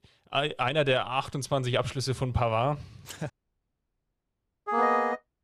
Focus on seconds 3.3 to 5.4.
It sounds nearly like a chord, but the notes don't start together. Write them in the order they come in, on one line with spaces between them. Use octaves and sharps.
G#4 A#3 B3 D#5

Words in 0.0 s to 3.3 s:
einer der 28 Abschlüsse von Pavard